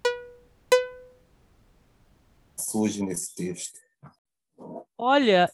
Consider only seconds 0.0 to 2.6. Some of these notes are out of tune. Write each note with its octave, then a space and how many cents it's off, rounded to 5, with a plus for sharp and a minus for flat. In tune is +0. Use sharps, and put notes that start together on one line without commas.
B4 -25
B4 +30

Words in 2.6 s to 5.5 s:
surge nesse texto? Olha,